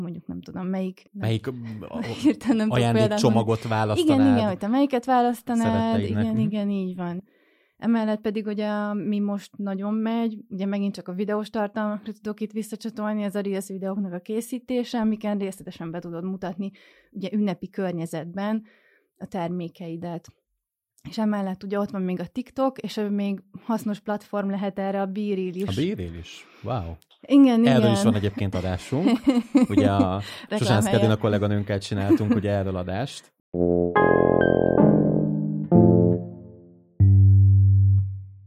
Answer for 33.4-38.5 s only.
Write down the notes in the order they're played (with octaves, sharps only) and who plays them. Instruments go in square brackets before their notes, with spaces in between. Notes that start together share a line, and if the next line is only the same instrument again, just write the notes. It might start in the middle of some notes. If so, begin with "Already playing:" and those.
[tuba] F2
[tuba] F1 [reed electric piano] G#4 C6 G#6
[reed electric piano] G6
D#3 G#3 D4
[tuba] F2 [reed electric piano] A2 F3
[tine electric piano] G2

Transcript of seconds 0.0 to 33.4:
mondjuk nem tudom, melyik... Melyik nem ajándékcsomagot választanád. Igen, igen, hogy te melyiket választanád, igen, mhm. igen, így van. Emellett pedig ugye mi most nagyon megy, ugye megint csak a videós tartalmakra tudok itt visszacsatolni, ez a Reels videóknak a készítése, amiken részletesen be tudod mutatni ugye ünnepi környezetben a termékeidet. És emellett ugye ott van még a TikTok, és még hasznos platform lehet erre a Bíril is. A Bíril is? Wow. Igen, erről igen. is van egyébként adásunk. Ugye a Susán a kolléganőnkkel csináltunk ugye erről adást.